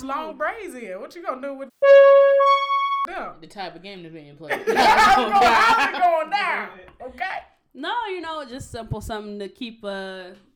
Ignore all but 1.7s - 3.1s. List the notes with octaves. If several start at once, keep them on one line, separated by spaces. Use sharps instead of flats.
C#5
C#6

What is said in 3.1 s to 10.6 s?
them? The type of game that's being played. How's it going, how's it going down? Okay. No, you know, just simple something to keep uh